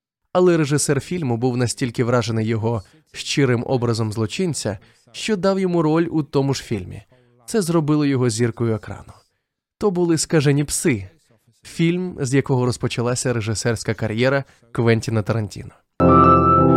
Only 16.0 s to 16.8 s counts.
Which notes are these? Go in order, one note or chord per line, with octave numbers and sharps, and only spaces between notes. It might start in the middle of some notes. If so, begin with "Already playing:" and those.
Already playing: F2 C3 E3 E6
D6
D6
E6
C3 E3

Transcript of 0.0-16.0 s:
Але режисер фільму був настільки вражений його щирим образом злочинця, що дав йому роль у тому ж фільмі. Це зробило його зіркою екрану. То були скажені пси, фільм, з якого розпочалася режисерська кар'єра Квентіна Тарантіно.